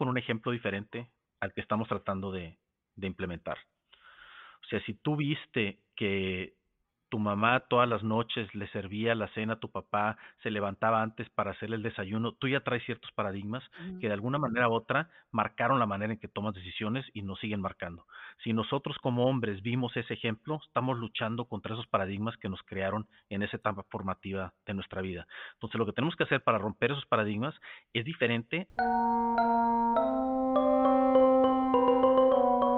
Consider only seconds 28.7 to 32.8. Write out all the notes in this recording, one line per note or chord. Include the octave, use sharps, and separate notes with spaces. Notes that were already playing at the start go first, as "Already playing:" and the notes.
A#3 F#5
A#3 F5
C4 E5
D5
C#5
C5
C5
B4
B4
C5
C5
B3 C#5
C#5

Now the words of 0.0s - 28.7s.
con un ejemplo diferente al que estamos tratando de implementar. Sea, si tú viste que tu mamá todas las noches le servía la cena a tu papá, se levantaba antes para hacerle el desayuno, tú ya traes ciertos paradigmas que de alguna manera u otra marcaron la manera en que tomas decisiones y nos siguen marcando. Si nosotros como hombres vimos ese ejemplo, estamos luchando contra esos paradigmas que nos crearon en esa etapa formativa de nuestra vida. Entonces lo que tenemos que hacer para romper esos paradigmas es diferente